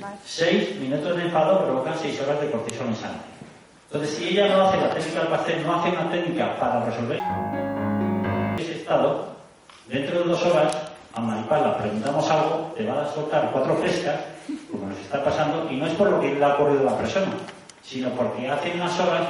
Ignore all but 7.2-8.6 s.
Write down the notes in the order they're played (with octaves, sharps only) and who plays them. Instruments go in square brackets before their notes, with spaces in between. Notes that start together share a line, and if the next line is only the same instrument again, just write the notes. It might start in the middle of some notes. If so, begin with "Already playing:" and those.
Already playing: [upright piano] F#3 [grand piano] G#5
[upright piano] G#1
C#4
G#2
F#3
G#1